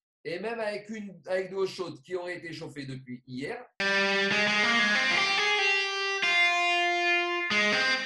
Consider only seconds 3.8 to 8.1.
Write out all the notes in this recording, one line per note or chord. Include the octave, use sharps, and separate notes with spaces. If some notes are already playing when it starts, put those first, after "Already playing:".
Already playing: G3
G#3
G#3
A#3
G#3
C4
F4
G4
G#4
G4
F4
G#3
C4